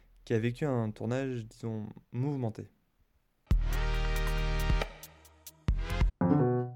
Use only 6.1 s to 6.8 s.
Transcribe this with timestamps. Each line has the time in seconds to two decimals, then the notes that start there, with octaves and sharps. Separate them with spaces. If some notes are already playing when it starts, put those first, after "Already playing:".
6.21 F2
6.30 D3
6.39 B2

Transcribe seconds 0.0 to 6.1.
qui a vécu un tournage, disons, mouvementé.